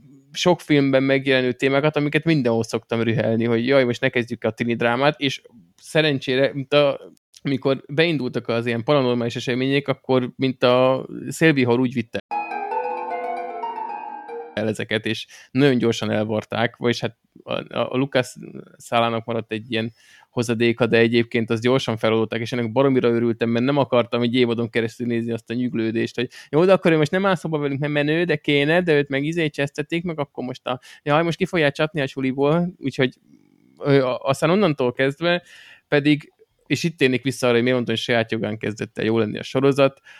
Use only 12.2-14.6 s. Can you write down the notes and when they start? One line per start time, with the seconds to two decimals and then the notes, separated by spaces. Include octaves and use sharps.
12.31 E4 G#5
12.51 G#4 G5
12.71 B4 A5
12.84 G#5
12.90 F4
12.97 G5
13.10 B4 F5
13.24 F#5
13.30 F4
13.37 G5
13.50 A4
13.63 A#5
13.69 F#4
13.76 A5
13.88 D#4 G#5
14.08 D#4
14.28 A#4 G5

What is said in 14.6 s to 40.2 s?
el ezeket, és nagyon gyorsan elvarták, vagyis hát a, a, Lukács szálának maradt egy ilyen hozadéka, de egyébként az gyorsan feloldották, és ennek baromira örültem, mert nem akartam egy évadon keresztül nézni azt a nyüglődést, hogy jó, de akkor ő most nem áll szoba velünk, mert menő, de kéne, de őt meg izé csesztették, meg akkor most a, jaj, most ki fogják csapni a suliból, úgyhogy aztán onnantól kezdve pedig és itt térnék vissza arra, hogy miért mondtam, hogy saját jogán kezdett el jó lenni a sorozat.